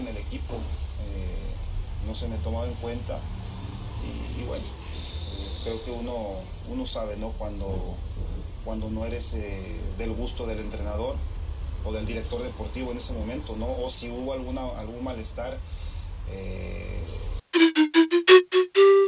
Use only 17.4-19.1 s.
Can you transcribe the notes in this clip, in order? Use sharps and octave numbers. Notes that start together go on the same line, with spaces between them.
F4
E4
D#4
E4
F4
F#4
F#4
G4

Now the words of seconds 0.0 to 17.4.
en el equipo, no se me tomaba en cuenta y, y bueno, creo que uno, uno sabe ¿no? cuando, cuando no eres del gusto del entrenador o del director deportivo en ese momento, ¿no? O si hubo alguna, algún malestar eh,